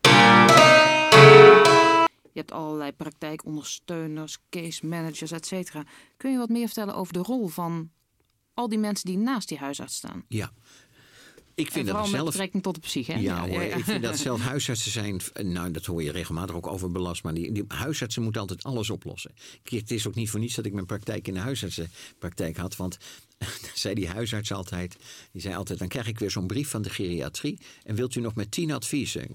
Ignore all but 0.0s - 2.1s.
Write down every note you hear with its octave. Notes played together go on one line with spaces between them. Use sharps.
A#2 G3 D4
E4
D#4
C#3 F#3 A3
E4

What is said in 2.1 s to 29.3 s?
Je hebt allerlei praktijkondersteuners, case managers, et cetera. Kun je wat meer vertellen over de rol van al die mensen die naast die huisarts staan? Ja. Ik vind en dat zelf. betrekking tot de psyche. Hè? Ja, hoor, ik vind dat zelf huisartsen zijn. Nou, dat hoor je regelmatig ook overbelast. Maar die, die huisartsen moeten altijd alles oplossen. Het is ook niet voor niets dat ik mijn praktijk in de huisartsenpraktijk had. Want zei die huisarts altijd. Die zei altijd: dan krijg ik weer zo'n brief van de geriatrie. En wilt u nog met tien adviezen?